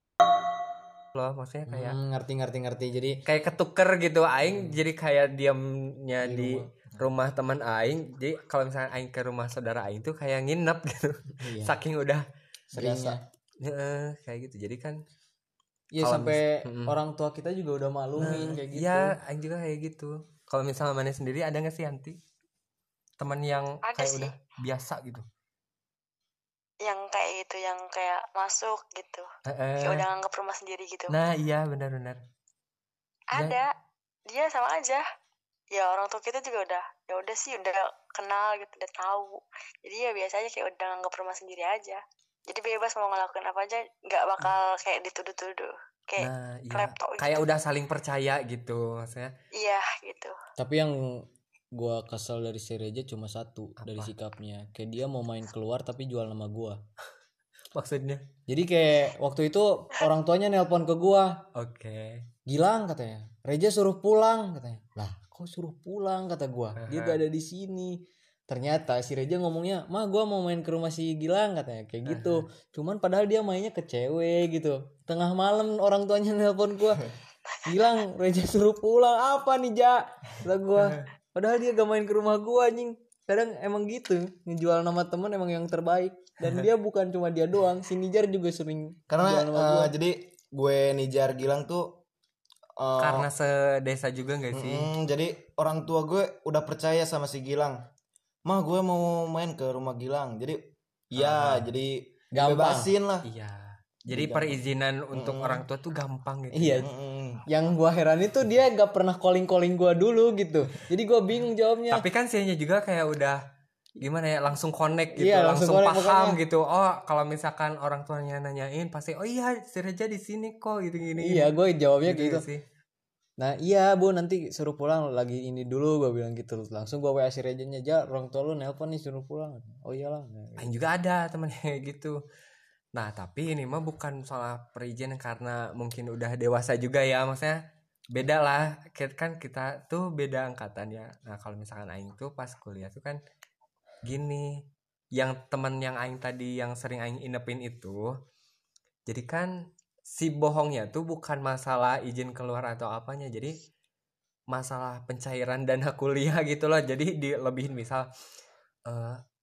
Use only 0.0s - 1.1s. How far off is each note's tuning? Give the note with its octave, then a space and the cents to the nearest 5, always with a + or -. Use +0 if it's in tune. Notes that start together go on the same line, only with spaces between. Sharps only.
F5 +0 C#6 +0